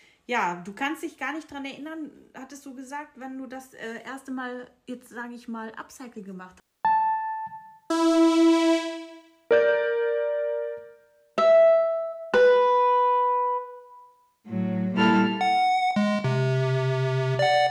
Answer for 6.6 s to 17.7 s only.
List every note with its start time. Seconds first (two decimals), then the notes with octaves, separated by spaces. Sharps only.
6.85 A5
7.90 E4
9.51 A#4 D5 G6
11.38 E5
12.34 B4
14.46 A2 F#3
14.94 A#2 G3 E4 A4 F6
15.41 F#5
15.96 G#3
16.24 C3
17.39 D5 F#5